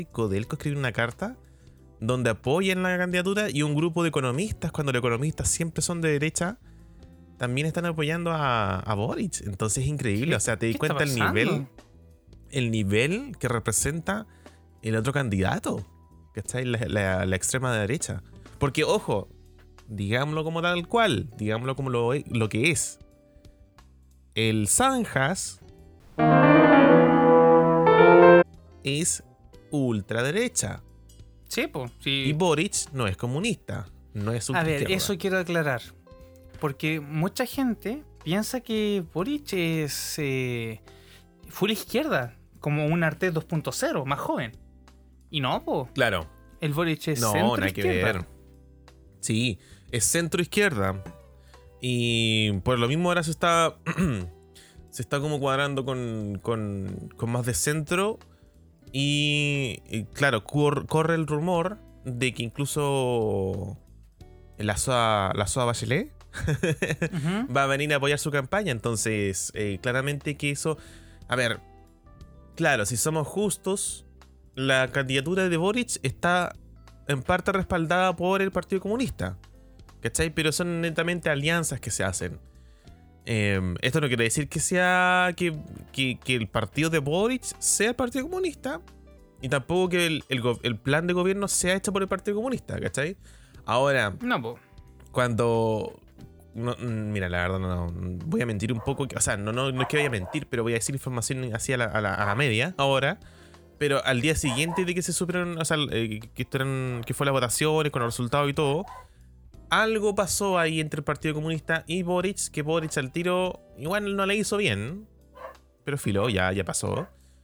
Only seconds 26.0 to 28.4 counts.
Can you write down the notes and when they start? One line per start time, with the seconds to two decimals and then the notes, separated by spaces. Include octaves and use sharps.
26.18 D#3 A#3
26.31 C4
26.43 D4
26.55 E3 D#4
26.64 D4
26.73 C#4
26.82 B3
26.91 E3
27.86 A4
27.98 F3 A#4
28.22 C5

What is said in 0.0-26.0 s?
Codelco escribe una carta donde apoyan la candidatura y un grupo de economistas, cuando los economistas siempre son de derecha, también están apoyando a, a Boric. Entonces es increíble. O sea, te di cuenta el nivel. El nivel que representa el otro candidato. Que está en la, extrema derecha. Porque, ojo, digámoslo como tal cual. Digámoslo como lo, lo que es. El Sanjas